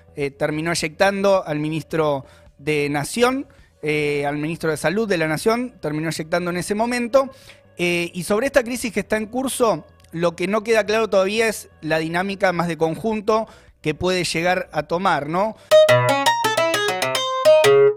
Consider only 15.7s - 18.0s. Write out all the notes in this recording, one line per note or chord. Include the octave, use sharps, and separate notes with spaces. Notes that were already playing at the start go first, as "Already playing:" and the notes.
D#5
B2
C#4
A#5
A4
E4
G#4
F#3
C3
C5
D#4
C#3